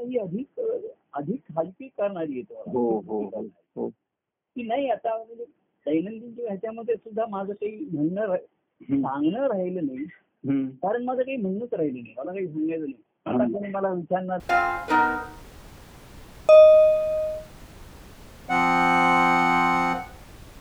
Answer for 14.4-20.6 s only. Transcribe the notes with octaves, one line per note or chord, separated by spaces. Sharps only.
G2 C4 F4 F5 G#5
B3 D#4 A#4 B4
D#5
F3 C4 F#5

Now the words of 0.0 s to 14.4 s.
ही अधिक अधिक हलकी करणारी येतो हो हो हो की नाही आता म्हणजे दैनंदिन ह्याच्यामध्ये सुद्धा माझं काही म्हणणं सांगणं राहिलं नाही. कारण माझं काही म्हणणंच राहिलं नाही. मला काही सांगायचं नाही. आता कोणी मला विचारणार